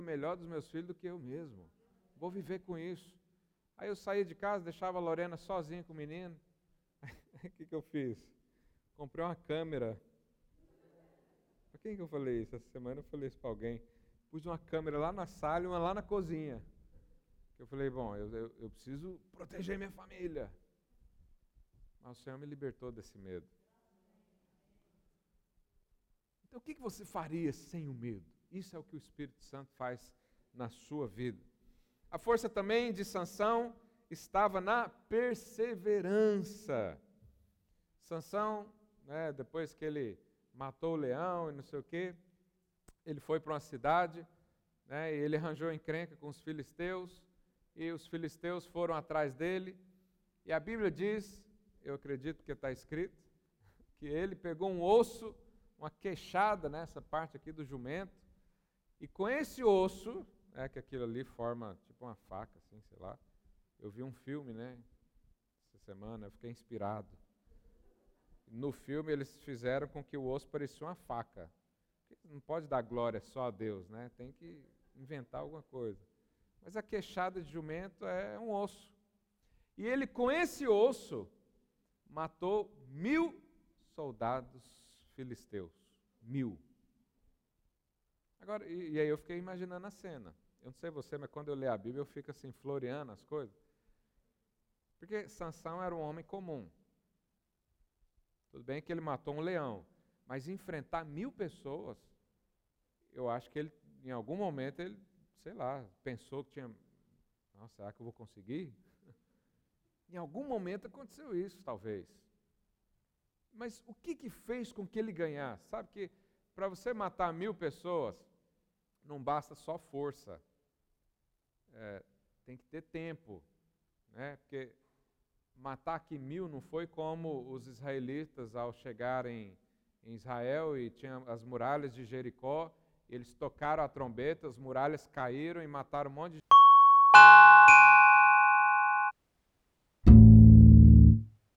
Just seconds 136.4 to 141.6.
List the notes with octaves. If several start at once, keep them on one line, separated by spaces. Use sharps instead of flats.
C#6
G#5 C6 F#6 E7
D7 D#7
A1 D2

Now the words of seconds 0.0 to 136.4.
melhor dos meus filhos do que eu mesmo. Vou viver com isso. Aí eu saía de casa, deixava a Lorena sozinha com o menino. O que, que eu fiz? Comprei uma câmera. Para quem que eu falei isso? Essa semana eu falei isso para alguém pus uma câmera lá na sala e uma lá na cozinha. Eu falei, bom, eu, eu, eu preciso proteger minha família. Mas o Senhor me libertou desse medo. Então, o que você faria sem o medo? Isso é o que o Espírito Santo faz na sua vida. A força também de Sansão estava na perseverança. Sansão, né, depois que ele matou o leão e não sei o quê, ele foi para uma cidade, né, e ele arranjou encrenca com os filisteus, e os filisteus foram atrás dele, e a Bíblia diz, eu acredito que está escrito, que ele pegou um osso, uma queixada nessa parte aqui do jumento, e com esse osso, é que aquilo ali forma tipo uma faca, assim, sei lá. Eu vi um filme, né, essa semana, eu fiquei inspirado. No filme eles fizeram com que o osso parecia uma faca não pode dar glória só a Deus, né? Tem que inventar alguma coisa. Mas a queixada de jumento é um osso. E ele, com esse osso, matou mil soldados filisteus. Mil. Agora, e, e, aí eu fiquei imaginando a cena. Eu não sei você, mas quando eu leio a Bíblia eu fico assim, floreando as coisas. Porque Sansão era um homem comum. Tudo bem que ele matou um leão, mas enfrentar mil pessoas, eu acho que ele, em algum momento, ele, sei lá, pensou que tinha. Nossa, será que eu vou conseguir? em algum momento aconteceu isso, talvez. Mas o que, que fez com que ele ganhasse? Sabe que para você matar mil pessoas, não basta só força. É, tem que ter tempo. Né? Porque matar aqui mil não foi como os israelitas, ao chegarem em Israel e tinha as muralhas de Jericó, eles tocaram a trombeta, as muralhas caíram e mataram um monte de